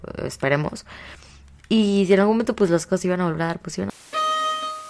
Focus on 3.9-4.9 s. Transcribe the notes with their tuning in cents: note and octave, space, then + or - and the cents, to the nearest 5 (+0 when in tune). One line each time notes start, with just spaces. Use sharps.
D#5 +10